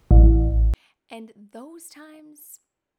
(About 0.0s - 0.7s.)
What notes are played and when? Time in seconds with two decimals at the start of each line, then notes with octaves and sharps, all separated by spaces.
0.11 A1